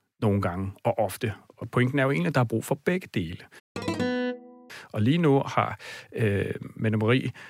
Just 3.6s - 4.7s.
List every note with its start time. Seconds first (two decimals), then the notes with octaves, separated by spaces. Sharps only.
3.76 A#3
3.82 B4
3.88 E4
3.94 D#4
3.99 B3